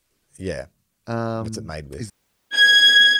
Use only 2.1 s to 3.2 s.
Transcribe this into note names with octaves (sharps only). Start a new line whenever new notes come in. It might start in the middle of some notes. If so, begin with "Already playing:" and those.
G#6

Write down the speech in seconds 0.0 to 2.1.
Yeah. Um, What's it made with? Is